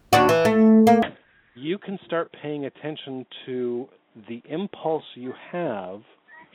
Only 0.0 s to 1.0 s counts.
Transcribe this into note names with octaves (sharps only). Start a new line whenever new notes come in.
D#2 D4 F#4
E3
A3
A#3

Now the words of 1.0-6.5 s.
You can start paying attention to the impulse you have